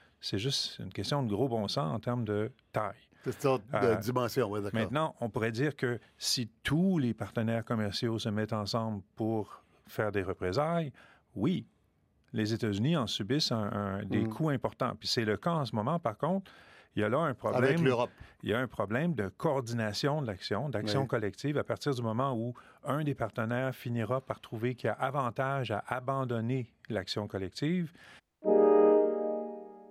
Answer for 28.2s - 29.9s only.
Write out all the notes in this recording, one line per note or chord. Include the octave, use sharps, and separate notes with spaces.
G3 A#3 D#4 G#4